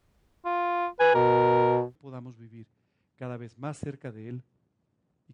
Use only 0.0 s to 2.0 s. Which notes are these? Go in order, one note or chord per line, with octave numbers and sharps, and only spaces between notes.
F4
B4 G#5
B2 A#4